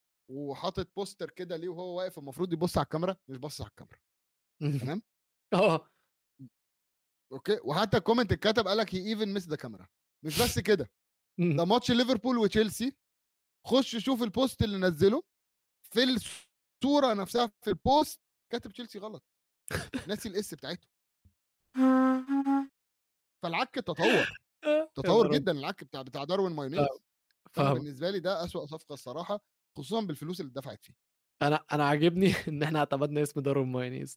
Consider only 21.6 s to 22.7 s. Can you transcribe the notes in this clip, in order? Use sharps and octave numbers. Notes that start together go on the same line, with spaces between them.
C4
C#4
C#4